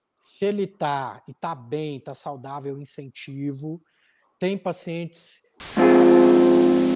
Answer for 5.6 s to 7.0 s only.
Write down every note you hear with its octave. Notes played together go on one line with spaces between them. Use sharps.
G#2 F3 C4 F4 G#4